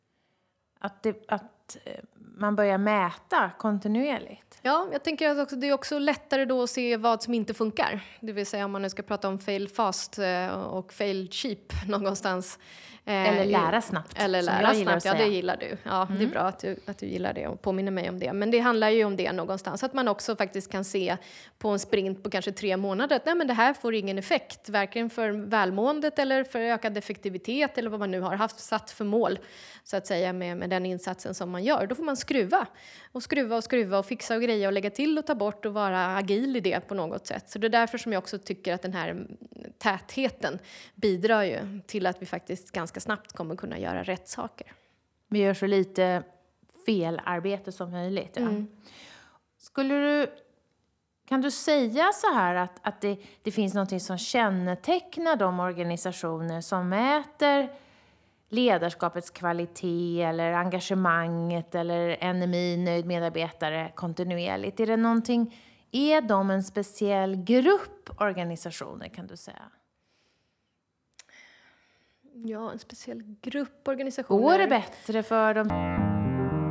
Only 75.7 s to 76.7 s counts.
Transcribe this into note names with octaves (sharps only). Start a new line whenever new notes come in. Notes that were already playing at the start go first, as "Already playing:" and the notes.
Already playing: F2 D#3
F2 G#2
C3
G3
D#3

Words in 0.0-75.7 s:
att, det, att eh, man börjar mäta kontinuerligt? Ja, jag tänker att också, det är också lättare då att se vad som inte funkar. Det vill säga om man nu ska prata om fail fast eh, och fail cheap någonstans. Eh, eller lära snabbt. Eller lära snabbt, ja det gillar du. Ja, mm. Det är mm. bra att du, att du gillar det och påminner mig om det. Men det handlar ju om det någonstans. Att man också faktiskt kan se på en sprint på kanske tre månader att nej, men det här får ingen effekt. Varken för välmåendet eller för ökad effektivitet eller vad man nu har haft satt för mål. Så att säga med, med den insatsen som man gör. Då får man skruva. Och skruva och skruva och fixa och greja och lägga till och ta bort och vara agil i det på något sätt. Så det är därför som jag också tycker att den här tätheten bidrar ju till att vi faktiskt ganska snabbt kommer kunna göra rätt saker. Vi gör så lite felarbete som möjligt. Ja. Mm. Skulle du, kan du säga så här att, att det, det finns något som kännetecknar de organisationer som mäter ledarskapets kvalitet eller engagemanget eller NMI, nöjd medarbetare, kontinuerligt? Är det någonting, är de en speciell grupp organisationer kan du säga? Ja, en speciell grupp organisationer. Går det bättre för dem?